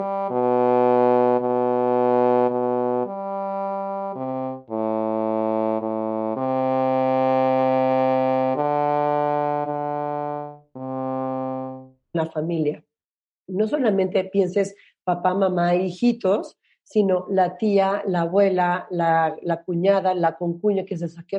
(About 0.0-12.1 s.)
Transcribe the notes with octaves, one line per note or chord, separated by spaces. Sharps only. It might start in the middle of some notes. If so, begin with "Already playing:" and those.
Already playing: G3
B2
B2
B2
G3
C3
A2
A2
C3
D3
D3
C3